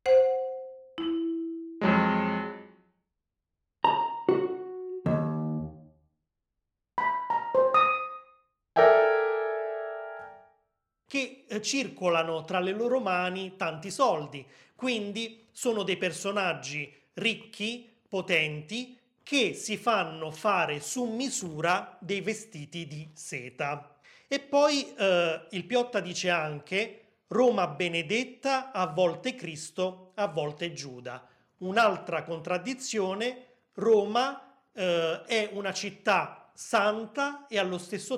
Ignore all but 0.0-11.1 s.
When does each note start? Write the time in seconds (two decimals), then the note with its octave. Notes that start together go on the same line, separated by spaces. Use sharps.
0.06 C5 F#5
0.98 E4
1.81 F2 F#3 G#3
3.84 A#5
4.29 F#4
5.06 D#2
6.98 B5
7.30 A#5
7.55 C5
7.74 D#6
8.76 A4 A#4 D5 E5 G5 G#5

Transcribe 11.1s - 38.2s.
che eh, circolano tra le loro mani tanti soldi, quindi sono dei personaggi ricchi, potenti, che si fanno fare su misura dei vestiti di seta. E poi eh, il Piotta dice anche Roma benedetta, a volte Cristo, a volte Giuda. Un'altra contraddizione, Roma eh, è una città santa e allo stesso